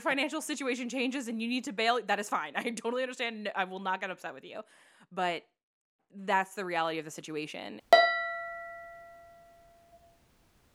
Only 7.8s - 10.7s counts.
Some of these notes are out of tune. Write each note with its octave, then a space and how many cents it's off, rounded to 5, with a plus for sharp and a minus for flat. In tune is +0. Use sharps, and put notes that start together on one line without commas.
F5 -45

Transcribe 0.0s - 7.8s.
financial situation changes and you need to bail, that is fine. I totally understand. I will not get upset with you. But that's the reality of the situation